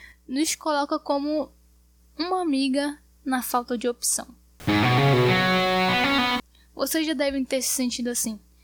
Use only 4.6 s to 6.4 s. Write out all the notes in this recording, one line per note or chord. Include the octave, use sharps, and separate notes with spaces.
G#2
B2
C#3
B2
F#3
B3
C#4
B3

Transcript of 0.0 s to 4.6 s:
nos coloca como uma amiga na falta de opção.